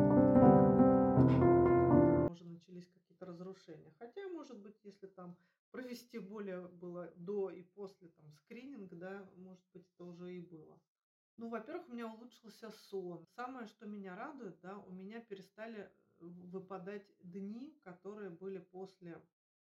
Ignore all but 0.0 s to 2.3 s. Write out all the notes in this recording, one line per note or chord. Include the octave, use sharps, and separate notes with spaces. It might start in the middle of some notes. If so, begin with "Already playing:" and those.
Already playing: D2 C3 G3 D4
D4
C4
C4
D2 C3 G3 B3
C4
F1 E2 C3
F4
F4
F1 E2 C3 D4